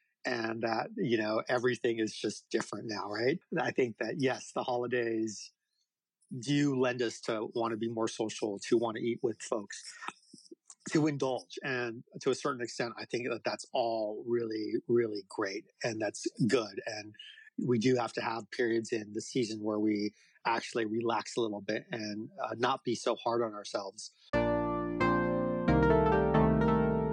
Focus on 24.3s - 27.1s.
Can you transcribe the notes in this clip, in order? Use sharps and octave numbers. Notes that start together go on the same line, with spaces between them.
A#1 A#2 D4 D5
A#1 A#2 C4 C5
C2 C3 D#3 A#3 A#4
A#4
A3 A4
A4
G3 G4
C2 C3 D#3 A3 A4
A#4
A3 A4